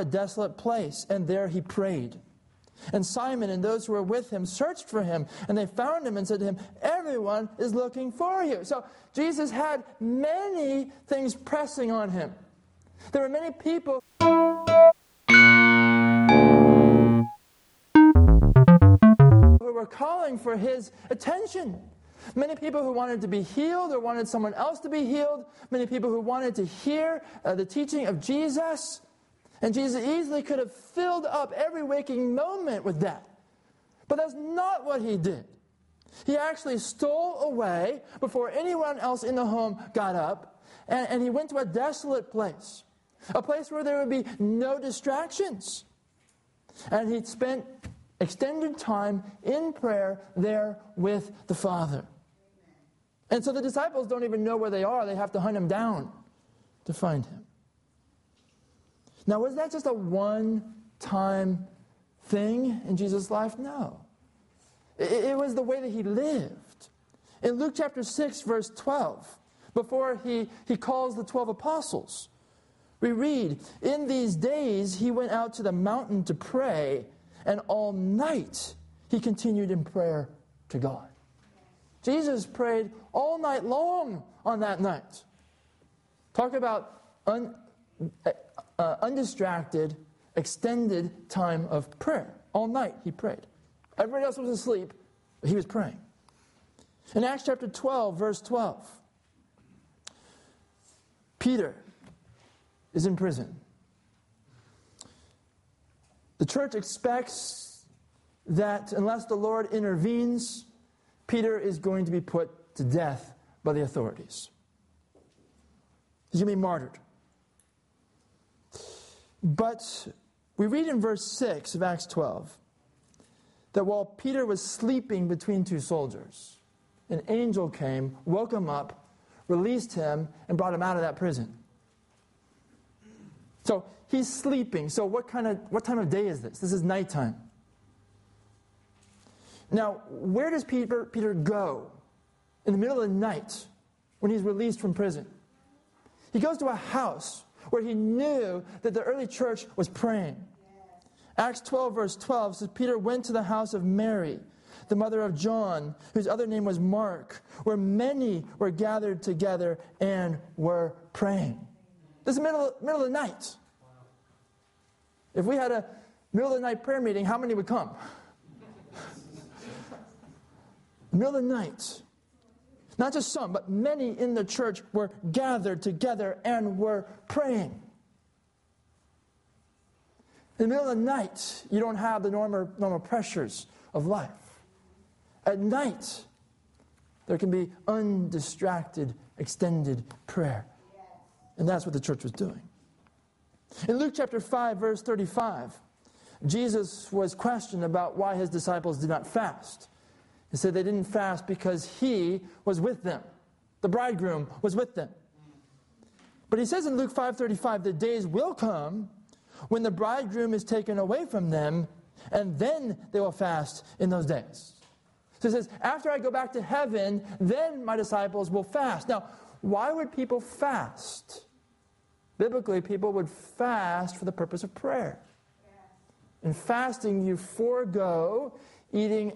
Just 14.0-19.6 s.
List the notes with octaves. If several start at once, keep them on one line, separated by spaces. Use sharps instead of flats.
E4
E4
A#2 F#6 C#7
D2 G#5
D#4
E2
A1
D1
C3
F3
G2
A3
C#3
A2
D#2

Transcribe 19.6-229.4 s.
who were calling for his attention. Many people who wanted to be healed or wanted someone else to be healed. Many people who wanted to hear uh, the teaching of Jesus. And Jesus easily could have filled up every waking moment with that. But that's not what he did. He actually stole away before anyone else in the home got up, and, and he went to a desolate place, a place where there would be no distractions. And he spent extended time in prayer there with the Father. And so the disciples don't even know where they are. They have to hunt him down to find him. Now, was that just a one time thing in Jesus' life? No. It, was the way that he lived. In Luke chapter 6, verse 12, before he, he calls the 12 apostles, we read, In these days he went out to the mountain to pray and all night he continued in prayer to God. Jesus prayed all night long on that night. Talk about un, uh, uh, undistracted, extended time of prayer. All night he prayed. Everybody else was asleep, he was praying. In Acts chapter 12, verse 12, Peter is in prison. The church expects that unless the Lord intervenes, Peter is going to be put to death by the authorities. He's going to be martyred. But we read in verse 6 of Acts 12 that while Peter was sleeping between two soldiers, an angel came, woke him up, released him, and brought him out of that prison. So he's sleeping. So what kind of what time of day is this? This is nighttime. Now, where does Peter, Peter go in the middle of the night when he's released from prison? He goes to a house where he knew that the early church was praying. Acts 12, verse 12 says Peter went to the house of Mary, the mother of John, whose other name was Mark, where many were gathered together and were praying. This is the middle, middle of the night. If we had a middle of the night prayer meeting, how many would come? middle of the night. Not just some, but many in the church were gathered together and were praying. In the middle of the night, you don't have the normal, normal pressures of life. At night, there can be undistracted, extended prayer. And that's what the church was doing. In Luke chapter 5, verse 35, Jesus was questioned about why his disciples did not fast. He said they didn't fast because he was with them. The bridegroom was with them. But he says in Luke 5:35, the days will come when the bridegroom is taken away from them, and then they will fast in those days. So he says, after I go back to heaven, then my disciples will fast. Now, why would people fast? Biblically, people would fast for the purpose of prayer. In fasting, you forego eating